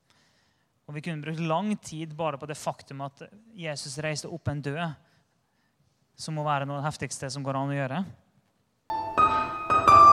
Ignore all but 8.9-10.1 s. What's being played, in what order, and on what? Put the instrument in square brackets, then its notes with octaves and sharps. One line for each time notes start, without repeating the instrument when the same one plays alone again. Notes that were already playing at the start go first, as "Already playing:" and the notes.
Already playing: [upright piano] A5
D#6
D#6
D6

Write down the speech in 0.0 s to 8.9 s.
Og Vi kunne brukt lang tid bare på det faktum at Jesus reiste opp en død, som må være noe av det heftigste som går an å gjøre.